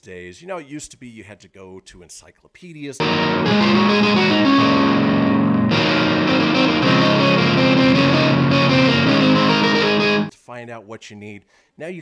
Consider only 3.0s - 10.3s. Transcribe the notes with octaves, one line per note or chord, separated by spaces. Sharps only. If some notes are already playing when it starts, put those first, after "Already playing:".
Already playing: D#3 F#3 A#3 A#4
A#2 G#3 G#4
F4
F#4
G#4
G#4
F#4
D#4
C#4
A#2 G#3
D#3 F#3 A#3
C4
A#3
C4
A#3
C#3 F3 G#3 C4
D#4
C#4
A#3
C4
C4
C#3 F3 A#3 C#4
C#4
D#4
C#4
C4
A#3
D#3 G#3 C#4
C4
C4
A#4
A#4
A#4
G#4
G#4